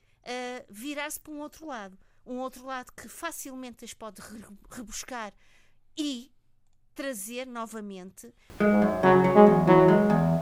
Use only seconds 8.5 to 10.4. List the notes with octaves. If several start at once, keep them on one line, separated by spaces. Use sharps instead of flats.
G#3
G#2
F#2
C#3 F#3
F#3
G#3
E2
E3 F#3
G#3
E2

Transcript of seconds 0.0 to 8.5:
virar-se para um outro lado. Um outro lado que facilmente as pode rebuscar e trazer novamente